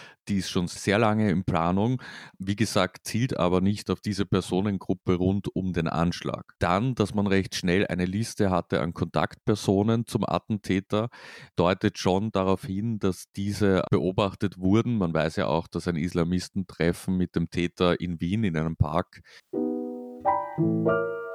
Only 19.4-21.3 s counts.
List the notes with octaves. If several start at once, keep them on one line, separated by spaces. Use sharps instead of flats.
B3 D#4 G4
D5 G5 G#5 A#5 B5
A2 E3
A#4 C#5 E5 D6 F6